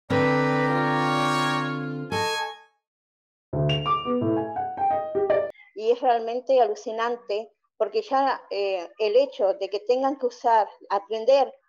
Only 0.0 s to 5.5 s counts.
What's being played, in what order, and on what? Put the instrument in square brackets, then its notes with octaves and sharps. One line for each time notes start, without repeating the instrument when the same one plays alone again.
[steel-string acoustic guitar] D3 C4 [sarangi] B4 [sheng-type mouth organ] D5 G5 A#5
[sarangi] F4 [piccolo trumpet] C#5
[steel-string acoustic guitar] A4 [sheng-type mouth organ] D#5 C#6 [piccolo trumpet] G#5
[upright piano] D2
F7
D6
B3
A2
G#5
F#5
G5
D#5
G4
D5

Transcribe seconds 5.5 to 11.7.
y es realmente alucinante porque ya eh, el hecho de que tengan que usar, aprender